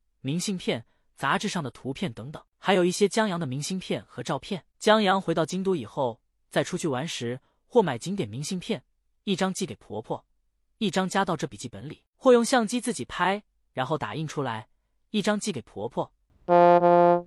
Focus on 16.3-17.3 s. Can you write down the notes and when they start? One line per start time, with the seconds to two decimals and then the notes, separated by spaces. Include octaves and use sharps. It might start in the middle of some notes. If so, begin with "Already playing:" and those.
16.49 F3
16.81 F3